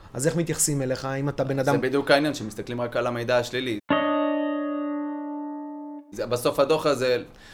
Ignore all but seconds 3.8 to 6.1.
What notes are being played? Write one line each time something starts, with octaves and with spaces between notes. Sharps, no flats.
D4 C#5 D#5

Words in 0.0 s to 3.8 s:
אז איך מתייחסים אליך? אם אתה בן אדם... זה בדיוק העניין, שמסתכלים רק על המידע השלילי.